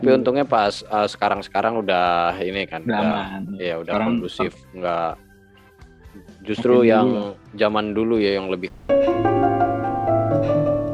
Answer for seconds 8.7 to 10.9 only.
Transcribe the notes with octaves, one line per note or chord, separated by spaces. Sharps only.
C#4 C#5
F4
A2
G4
C#4
F5
A2 F5
C#4 G5
A2 E5
D3 C#5
D5
D3
D5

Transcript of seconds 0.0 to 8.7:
tapi untungnya pas eh, sekarang-sekarang udah ini kan udah udah aman. ya udah Sekarang- kondusif nggak justru Makin yang dulu zaman dulu ya yang lebih